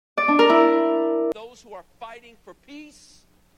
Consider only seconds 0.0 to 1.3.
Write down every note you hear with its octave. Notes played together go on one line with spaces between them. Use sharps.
D5
D4
A#4
E4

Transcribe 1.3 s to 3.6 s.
those who are fighting for peace,